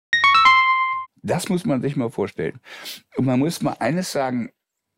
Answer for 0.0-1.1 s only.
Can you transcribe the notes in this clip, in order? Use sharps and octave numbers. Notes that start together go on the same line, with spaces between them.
A#6
C#6
E6
C6